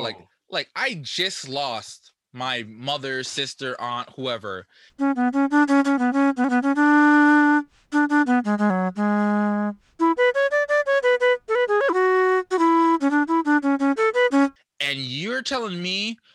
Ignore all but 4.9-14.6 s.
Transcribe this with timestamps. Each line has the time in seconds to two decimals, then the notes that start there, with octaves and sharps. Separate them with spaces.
4.99 C#4
5.16 B3
5.33 C#4
5.51 D4
5.68 C#4
5.85 C#4
5.99 B3
6.13 C#4
6.37 B3
6.44 C#4
6.50 B3
6.63 C#4
6.76 D4
7.92 D4
8.10 D4
8.27 B3
8.45 G#3
8.58 G#3
8.70 F#3
8.96 G#3
10.00 E4
10.17 B4
10.35 C#5
10.51 D5
10.68 D5
10.86 C#5
11.03 B4
11.20 B4
11.49 A4
11.55 B4
11.68 G#4
11.81 C#5
11.89 E4
11.94 F#4
12.51 F#4
12.59 E4
13.01 C#4
13.11 D4
13.28 E4
13.45 D4
13.63 C#4
13.79 C#4
13.97 A4
14.14 B4
14.32 C#4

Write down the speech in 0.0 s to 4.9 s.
like like I just lost my mother, sister, aunt, whoever,